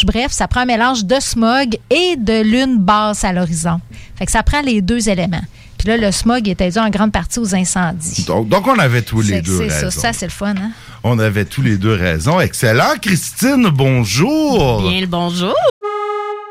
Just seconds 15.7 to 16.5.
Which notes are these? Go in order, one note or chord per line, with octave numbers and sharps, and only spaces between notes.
G#4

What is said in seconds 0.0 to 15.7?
Bref, ça prend un mélange de smog et de lune basse à l'horizon. Fait que ça prend les deux éléments. Puis là, le smog était dû en grande partie aux incendies. Donc, donc on avait tous les deux C'est ça, raisons. ça c'est le fun, hein? On avait tous les deux raison. Excellent. Christine, bonjour. Bien le bonjour.